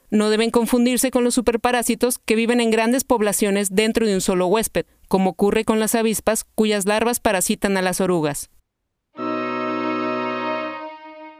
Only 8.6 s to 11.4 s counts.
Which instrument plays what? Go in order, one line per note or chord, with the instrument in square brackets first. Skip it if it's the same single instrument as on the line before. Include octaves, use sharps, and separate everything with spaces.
[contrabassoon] B2 [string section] D#4 [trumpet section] C5 C#5 D#5 [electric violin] E6